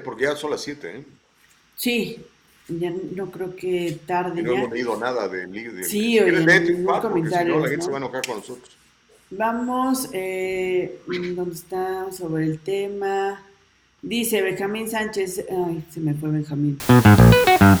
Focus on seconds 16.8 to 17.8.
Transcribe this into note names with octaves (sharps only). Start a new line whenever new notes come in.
B2
G#2
A#1
B4
F#4
G2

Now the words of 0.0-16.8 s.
Porque ya son las 7, ¿eh? Sí, ya no creo que tarde. no hemos leído nada de... de sí, oye, comentario. la gente se va a enojar con nosotros. Vamos, eh, ¿dónde está? Sobre el tema. Dice Benjamín Sánchez. Ay, se me fue Benjamín,